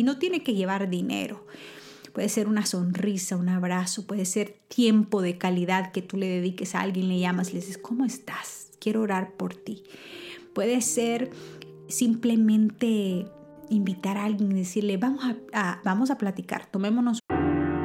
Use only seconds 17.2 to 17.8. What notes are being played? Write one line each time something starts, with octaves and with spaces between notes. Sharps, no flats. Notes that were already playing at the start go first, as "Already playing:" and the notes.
E2 D3 F3 G4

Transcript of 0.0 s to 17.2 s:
no tiene que llevar dinero. Puede ser una sonrisa, un abrazo, puede ser tiempo de calidad que tú le dediques a alguien, le llamas, le dices, ¿cómo estás? Quiero orar por ti. Puede ser simplemente invitar a alguien y decirle, vamos a, vamos a platicar, tomémonos